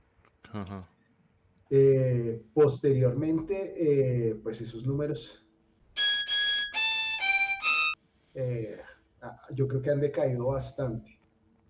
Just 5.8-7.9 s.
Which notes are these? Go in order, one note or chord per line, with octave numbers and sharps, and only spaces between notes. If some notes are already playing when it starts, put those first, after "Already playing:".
G#6
G#6
A5
G5 D7
D#6 E6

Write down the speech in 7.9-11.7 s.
eh, yo creo que han decaído bastante.